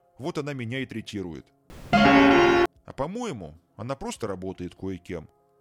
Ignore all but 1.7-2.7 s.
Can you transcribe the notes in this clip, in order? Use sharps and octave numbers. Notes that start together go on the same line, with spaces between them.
G#3 C#5 F5
F#1 D#2 C#4
F4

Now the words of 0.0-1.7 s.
Вот она меня и третирует.